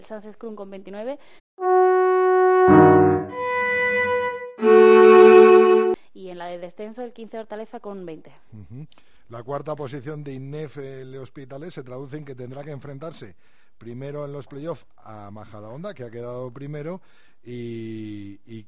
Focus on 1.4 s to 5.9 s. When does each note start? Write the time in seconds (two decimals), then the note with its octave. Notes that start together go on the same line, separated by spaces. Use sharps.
1.61 F#4
2.68 G2 D#3
3.34 B4
4.60 A3 F#4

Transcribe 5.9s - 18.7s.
y en la de descenso el 15 Hortaleza con 20. La cuarta posición de INEF Le Hospitalet se traduce en que tendrá que enfrentarse primero en los playoffs a Majadahonda, que ha quedado primero, y,